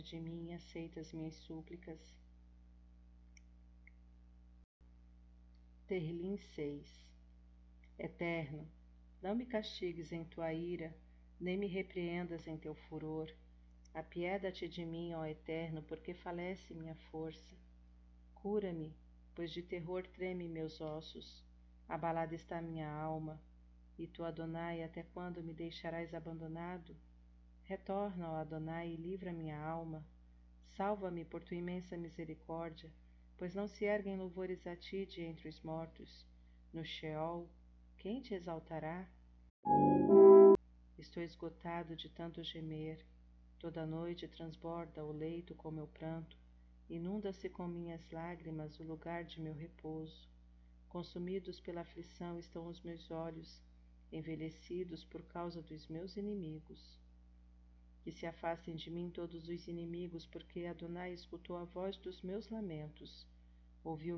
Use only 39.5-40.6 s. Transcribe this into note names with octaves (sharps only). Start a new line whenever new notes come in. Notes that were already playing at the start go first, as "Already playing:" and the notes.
G1 D2 G#5
G#3 C4 D#4 E4 G4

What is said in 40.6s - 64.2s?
Estou esgotado de tanto gemer. Toda noite transborda o leito com meu pranto, inunda-se com minhas lágrimas o lugar de meu repouso. Consumidos pela aflição estão os meus olhos, envelhecidos por causa dos meus inimigos. Que se afastem de mim todos os inimigos, porque Adonai escutou a voz dos meus lamentos, ouviu